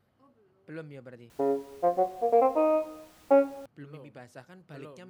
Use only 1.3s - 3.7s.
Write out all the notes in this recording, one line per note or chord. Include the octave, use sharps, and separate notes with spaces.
C#3
F3
F#3
A#3
A#3
C4
D#4
C#4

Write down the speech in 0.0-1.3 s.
Oh, belum. Belum ya berarti.